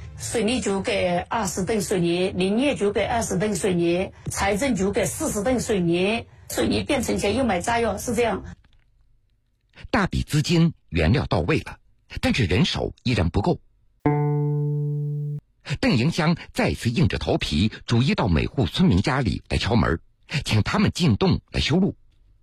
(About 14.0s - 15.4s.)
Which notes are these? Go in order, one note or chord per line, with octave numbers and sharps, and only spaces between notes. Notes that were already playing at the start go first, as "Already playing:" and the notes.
D3